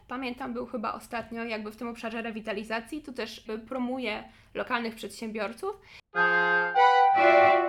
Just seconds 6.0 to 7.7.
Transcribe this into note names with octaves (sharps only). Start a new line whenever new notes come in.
F3 G#4 F5 G6
B4 F#5 G5 B5
F4 F#4 D5 E5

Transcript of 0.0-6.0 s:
Pamiętam, był chyba ostatnio jakby w tym obszarze rewitalizacji, tu też y, promuje lokalnych przedsiębiorców